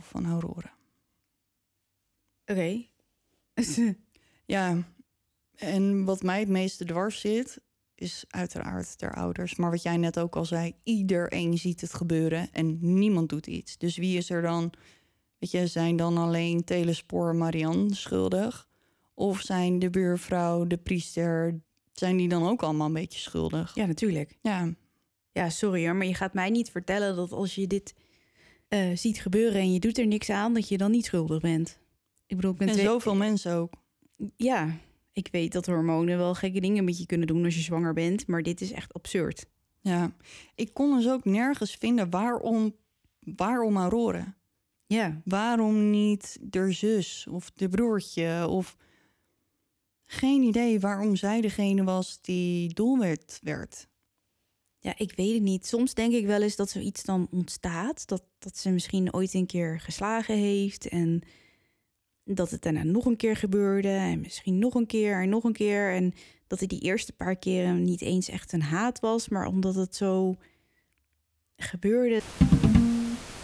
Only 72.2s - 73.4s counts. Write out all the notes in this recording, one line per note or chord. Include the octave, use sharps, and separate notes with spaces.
C4
D#3
A3
A#3